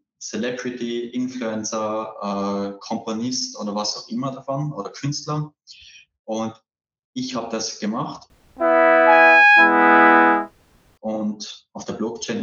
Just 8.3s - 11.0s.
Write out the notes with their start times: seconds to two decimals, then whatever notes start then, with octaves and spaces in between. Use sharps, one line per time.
8.58 B3 E4
9.09 G#5
9.59 G#3 B3 E4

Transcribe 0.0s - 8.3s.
Celebrity, Influencer, äh, Komponist oder was auch immer davon oder Künstler. Und ich habe das gemacht